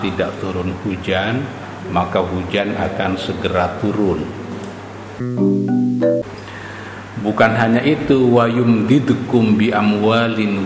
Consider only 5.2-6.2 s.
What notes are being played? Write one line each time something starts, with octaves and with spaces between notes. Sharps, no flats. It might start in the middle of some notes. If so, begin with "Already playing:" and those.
Already playing: B2
G3 D4 G4
B3
E4 B4 D5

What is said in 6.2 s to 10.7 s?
Bukan hanya itu wa yumdidkum bi amwalin